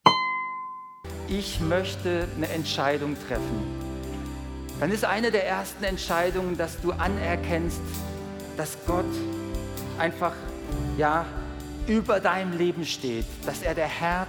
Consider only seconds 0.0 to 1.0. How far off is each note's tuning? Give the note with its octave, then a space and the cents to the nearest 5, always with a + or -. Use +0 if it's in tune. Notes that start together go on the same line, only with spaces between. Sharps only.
C6 -30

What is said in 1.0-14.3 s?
ich möchte eine Entscheidung treffen, dann ist eine der ersten Entscheidungen, dass du anerkennst, dass Gott einfach ja über deinem Leben steht, dass er der Herr